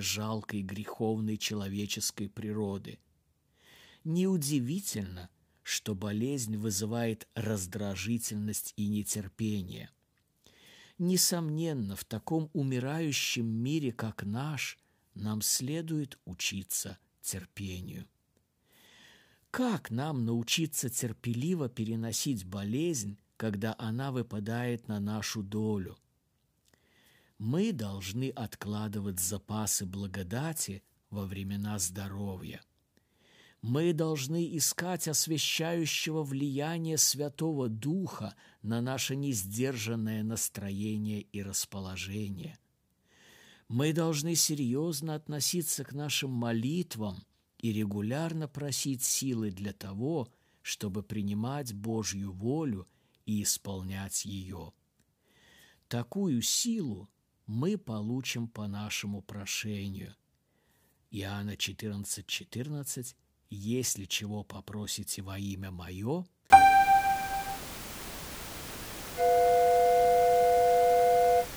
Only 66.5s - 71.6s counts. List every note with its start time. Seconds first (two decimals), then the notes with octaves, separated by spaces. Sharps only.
66.52 G5
69.17 B4 F5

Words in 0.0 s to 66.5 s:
жалкой греховной человеческой природы. Неудивительно, что болезнь вызывает раздражительность и нетерпение. Несомненно, в таком умирающем мире, как наш, нам следует учиться терпению. Как нам научиться терпеливо переносить болезнь, когда она выпадает на нашу долю? Мы должны откладывать запасы благодати во времена здоровья. Мы должны искать освещающего влияния Святого Духа на наше несдержанное настроение и расположение. Мы должны серьезно относиться к нашим молитвам– и регулярно просить силы для того, чтобы принимать Божью волю и исполнять ее. такую силу мы получим по нашему прошению. Иоанна 14, 14 «Если чего попросите во имя Мое,